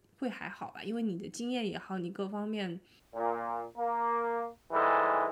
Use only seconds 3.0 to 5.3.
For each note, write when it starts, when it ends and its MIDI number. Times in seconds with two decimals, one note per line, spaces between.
3.14 3.64 46
3.76 4.46 58
4.72 5.28 44
4.72 5.28 52
4.72 5.28 55
4.72 5.28 56
4.72 5.28 69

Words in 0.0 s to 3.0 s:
会还好吧，因为你的经验也好，你各方面，